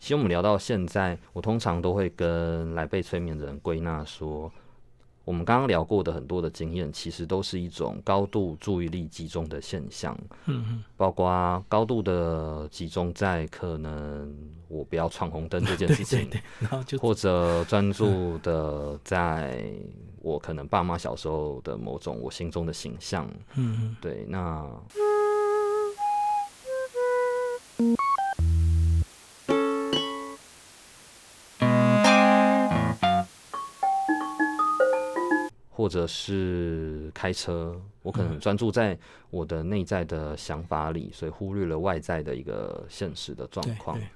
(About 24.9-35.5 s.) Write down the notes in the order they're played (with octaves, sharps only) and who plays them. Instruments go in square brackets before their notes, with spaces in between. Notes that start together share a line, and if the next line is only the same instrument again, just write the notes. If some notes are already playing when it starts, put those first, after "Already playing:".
[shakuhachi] G#4
G#5
C5
B4
[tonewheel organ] A#3
C#6
G5
E2
[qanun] C#4 A4
B5 C#6
[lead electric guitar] B2 [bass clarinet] G#3
[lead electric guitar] C4 [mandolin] G5 G#5 D6
[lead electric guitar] E2 A2
F#2 F5
[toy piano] C#6
G5
D#4
C#6
D#4
D#6
C5
A5
F4
D#4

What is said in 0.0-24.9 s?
其实我们聊到现在，我通常都会跟来被催眠的人归纳说。我们刚刚聊过的很多的经验，其实都是一种高度注意力集中的现象。嗯嗯，包括高度的集中在可能我不要闯红灯这件事情，然后就或者专注的在我可能爸妈小时候的某种我心中的形象。嗯嗯，对，那